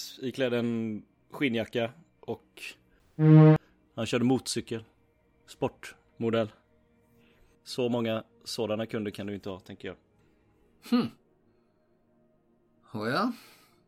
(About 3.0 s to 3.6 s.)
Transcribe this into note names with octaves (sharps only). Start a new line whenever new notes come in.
D#3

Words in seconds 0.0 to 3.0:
iklädd en skinnjacka och